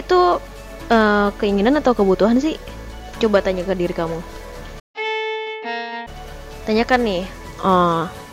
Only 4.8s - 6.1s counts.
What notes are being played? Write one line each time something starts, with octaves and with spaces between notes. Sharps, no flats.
A4
A#3